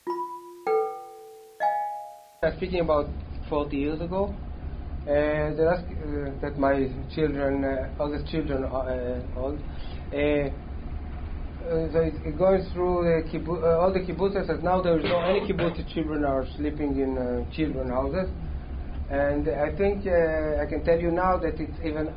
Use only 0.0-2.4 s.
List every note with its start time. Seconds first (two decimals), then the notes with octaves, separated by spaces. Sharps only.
0.07 F4 B5
0.67 A4 B4 G5
1.60 D#5 F5 G#5